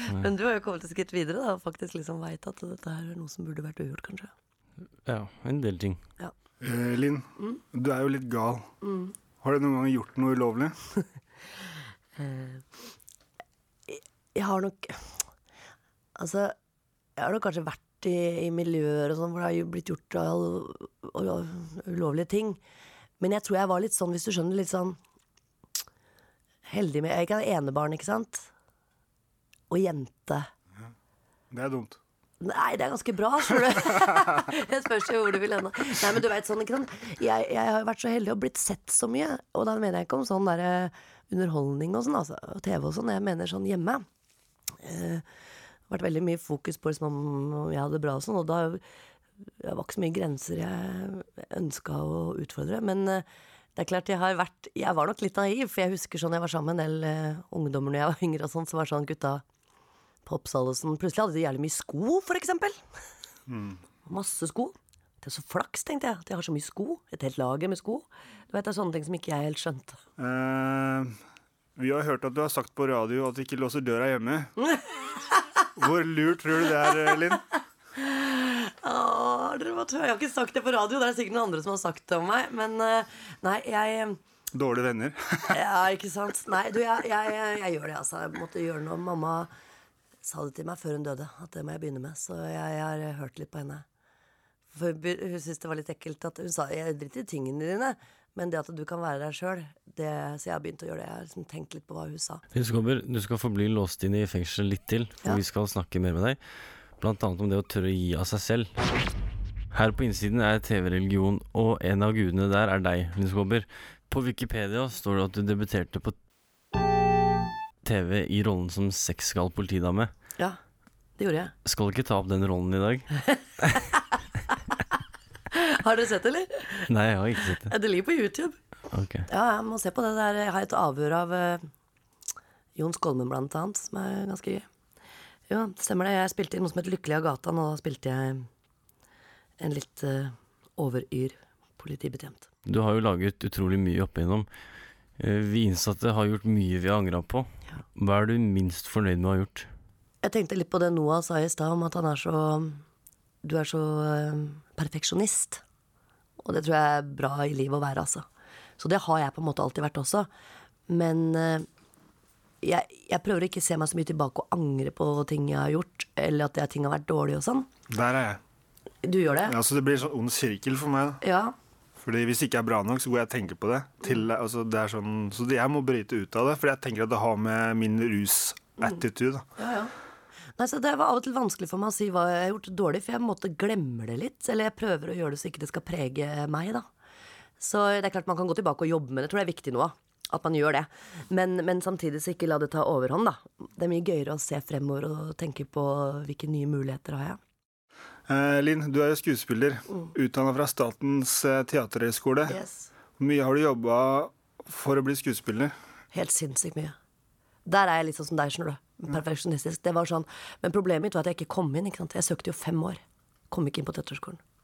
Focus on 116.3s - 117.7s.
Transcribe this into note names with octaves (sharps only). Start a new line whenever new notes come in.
A#1 G4 G#4 A5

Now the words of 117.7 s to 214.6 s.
TV i rollen som sexgal politidame. Ja, det gjorde jeg. Skal ikke ta opp den rollen i dag. Har dere sett det, eller? Nei, jeg har ikke sett det. Det ligger på YouTube. Ok. Ja, jeg må se på det der. Jeg har et avhør av uh, Jon Skolmen, blant annet, som er ganske gøy. Ja, det stemmer det. Jeg spilte i noe som het Lykkelig av gata, og da spilte jeg en litt uh, overyr politibetjent. Du har jo laget utrolig mye opp igjennom. Eh, Vi innsatte har gjort mye vi har angra på. Hva er du minst fornøyd med å ha gjort? Jeg tenkte litt på det Noah sa i stad, om at han er så Du er så eh, perfeksjonist. Og det tror jeg er bra i livet å være, altså. Så det har jeg på en måte alltid vært også. Men eh, jeg, jeg prøver ikke å se meg så mye tilbake og angre på ting jeg har gjort, eller at ting har vært dårlige og sånn. Der er jeg. Du gjør det? Ja, så det blir sånn ond sirkel for meg. da. Ja. Fordi Hvis det ikke er bra nok, så går jeg og tenker på det. Til, altså, det er sånn, så jeg må bryte ut av det, for jeg tenker at det har med min rusattitude. Ja, ja. Nei, så Det var av og til vanskelig for meg å si hva jeg har gjort dårlig, for jeg måtte glemme det litt. Eller jeg prøver å gjøre det så ikke det skal prege meg, da. Så det er klart man kan gå tilbake og jobbe med det. Jeg tror det er viktig nå. At man gjør det. Men, men samtidig så ikke la det ta overhånd, da. Det er mye gøyere å se fremover og tenke på hvilke nye muligheter har jeg. Eh, Linn, du er jo skuespiller. Mm. Utdanna fra Statens eh, teaterhøgskole. Yes. Hvor mye har du jobba for å bli skuespiller? Helt sinnssykt mye. Der er jeg litt sånn som deg, skjønner du. Perfeksjonistisk. Det var sånn. Men problemet mitt var at jeg ikke kom inn. ikke sant? Jeg søkte jo fem år. Kom ikke inn på teaterskolen.